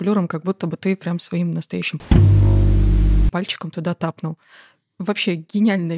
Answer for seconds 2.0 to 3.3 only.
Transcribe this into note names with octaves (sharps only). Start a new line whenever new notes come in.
G1 D#3